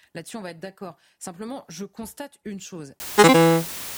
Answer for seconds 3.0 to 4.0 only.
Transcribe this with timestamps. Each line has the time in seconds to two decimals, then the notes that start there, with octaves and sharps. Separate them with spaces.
3.19 G#3
3.24 E3
3.29 C4
3.34 E3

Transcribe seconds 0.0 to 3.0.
Là-dessus, on va être d'accord. Simplement, je constate une chose.